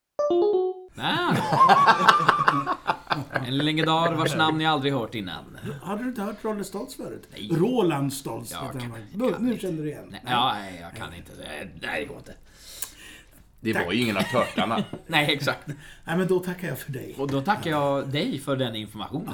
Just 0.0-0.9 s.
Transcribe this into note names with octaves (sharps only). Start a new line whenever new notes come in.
D5
F4
G#4
F#4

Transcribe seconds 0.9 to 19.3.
Ah. En legendar vars namn jag aldrig hört innan. Har du inte hört Rolle Stoltz förut? Nej. Roland Stoltz Jag heter han. kan- Nu- kan känner du igen. Nej, ja, nej, jag kan inte. Nej, det går inte. Det var ju ingen av törtarna. Nej, exakt. Nej, men då tackar jag för dig. Och då tackar jag dig för den informationen.